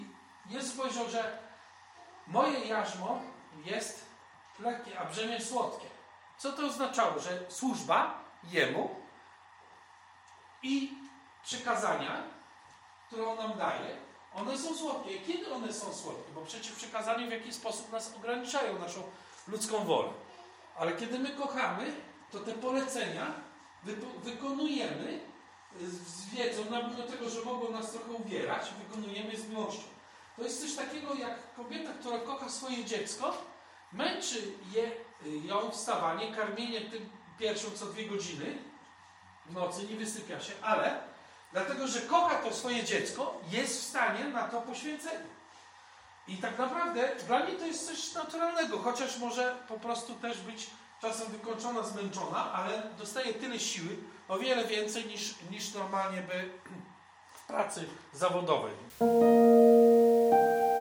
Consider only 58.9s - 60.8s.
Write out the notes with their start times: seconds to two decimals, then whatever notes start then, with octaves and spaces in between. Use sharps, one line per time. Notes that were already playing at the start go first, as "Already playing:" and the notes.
59.01 A#3
59.21 D#5
60.32 G5